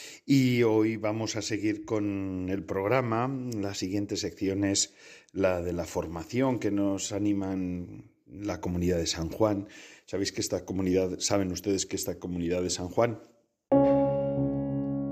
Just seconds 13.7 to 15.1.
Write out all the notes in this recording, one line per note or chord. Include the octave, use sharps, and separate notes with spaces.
C#2 C#4
C#3
C#2
C#3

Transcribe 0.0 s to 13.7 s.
Y hoy vamos a seguir con el programa, la siguiente sección es la de la formación que nos animan la comunidad de San Juan. Sabéis que esta comunidad, saben ustedes que esta comunidad de San Juan